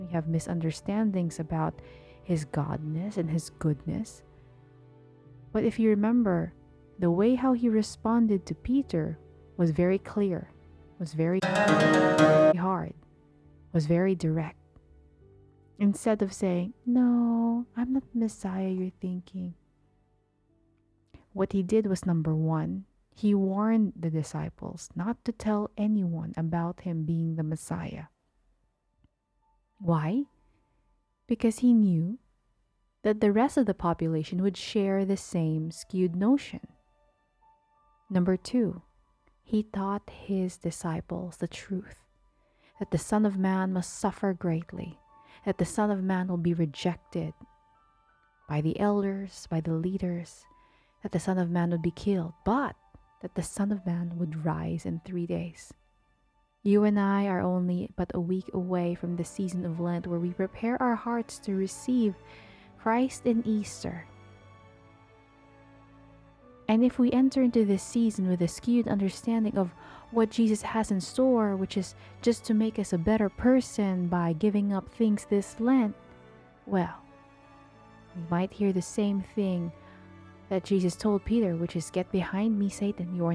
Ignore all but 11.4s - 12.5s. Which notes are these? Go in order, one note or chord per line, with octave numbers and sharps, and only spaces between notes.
F#3 G3
G#3
D#3
A#3
F#3
D#3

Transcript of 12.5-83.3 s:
hard, was very direct. Instead of saying, No, I'm not the Messiah you're thinking, what he did was number one, he warned the disciples not to tell anyone about him being the Messiah. Why? Because he knew that the rest of the population would share the same skewed notion. Number two, he taught his disciples the truth that the Son of Man must suffer greatly, that the Son of Man will be rejected by the elders, by the leaders, that the Son of Man would be killed, but that the Son of Man would rise in three days. You and I are only but a week away from the season of Lent where we prepare our hearts to receive Christ in Easter. And if we enter into this season with a skewed understanding of what Jesus has in store, which is just to make us a better person by giving up things this Lent, well, we might hear the same thing that Jesus told Peter, which is, Get behind me, Satan. You are